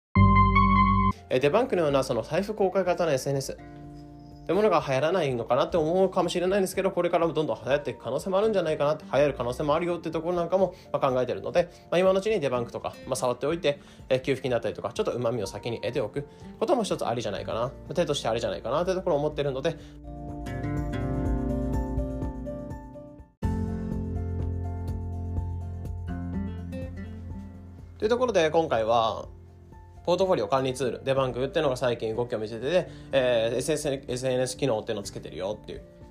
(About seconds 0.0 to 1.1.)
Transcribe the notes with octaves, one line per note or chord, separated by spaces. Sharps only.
G#1 G2 G3 C6
C6
C#6
C6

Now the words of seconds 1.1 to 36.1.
えー、デバンクのようなその財布公開型の SNS というものが流行らないのかなって思うかもしれないんですけど、これからもどんどん流行っていく可能性もあるんじゃないかなって、流行る可能性もあるよってところなんかも考えてるので、まあ、今のうちにデバンクとか、まあ、触っておいて、え給付金だったりとか、ちょっと旨味を先に得ておくことも一つありじゃないかな、手としてありじゃないかなというところを思ってるので、というところで今回は ポートフォリオ管理ツール、デバンクっていうのが最近動きを見せてて、えー、SNS, SNS 機能っていうのをつけてるよっていう。